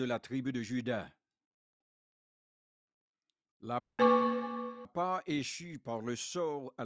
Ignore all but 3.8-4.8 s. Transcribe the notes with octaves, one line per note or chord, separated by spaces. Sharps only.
A#3 B4 G#5 C#6 D6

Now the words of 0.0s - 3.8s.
la tribu de Juda. La